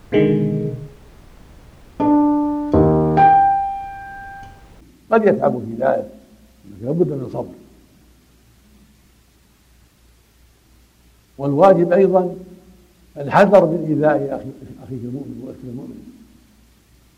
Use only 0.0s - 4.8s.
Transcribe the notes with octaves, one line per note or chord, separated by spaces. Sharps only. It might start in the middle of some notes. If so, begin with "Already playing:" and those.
B2 D3 D#3 G#3
D4
D#2
G5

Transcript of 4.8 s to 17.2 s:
قد يتعب في ذلك. لكن لابد من صبر. والواجب أيضا الحذر من إيذاء اخيك المؤمن واختك المؤمن.